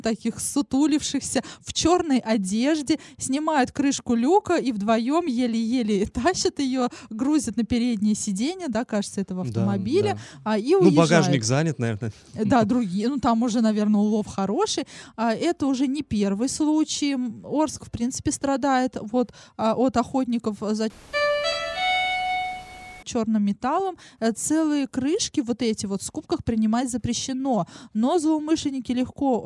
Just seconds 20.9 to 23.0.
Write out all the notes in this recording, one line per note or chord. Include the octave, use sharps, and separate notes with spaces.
D5
E5
F#5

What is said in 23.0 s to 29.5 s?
черным металлом. Э, Целые крышки вот эти вот в скупках принимать запрещено. Но злоумышленники легко